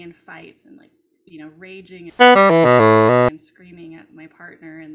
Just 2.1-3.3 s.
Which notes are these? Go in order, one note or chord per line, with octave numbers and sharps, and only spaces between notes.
B3
G3
E3
B2
A2
B2